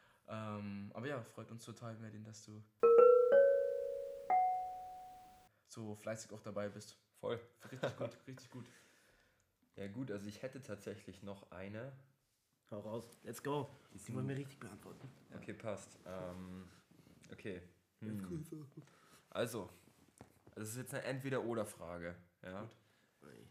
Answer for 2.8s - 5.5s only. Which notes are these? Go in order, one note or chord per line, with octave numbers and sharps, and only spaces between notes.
A#4
B4
C#5
F#5